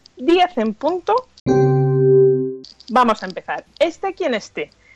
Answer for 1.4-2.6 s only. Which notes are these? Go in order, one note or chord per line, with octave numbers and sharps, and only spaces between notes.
C#3 C4 G4